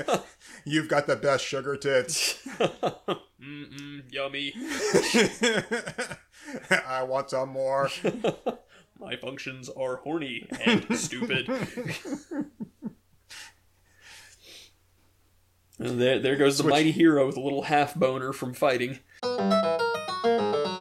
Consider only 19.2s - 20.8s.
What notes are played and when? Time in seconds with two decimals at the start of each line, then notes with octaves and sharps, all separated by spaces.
19.23 B3
19.38 G2
19.51 E5
19.63 E3
19.79 A#4
19.94 D#5
20.08 F#4
20.24 A#3
20.38 G#2
20.53 D3
20.65 F#3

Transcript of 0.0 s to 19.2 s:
You've got the best sugar tits. Mm, yummy. I want some more. My functions are horny and stupid. And there, there goes the mighty hero with a little half boner from fighting.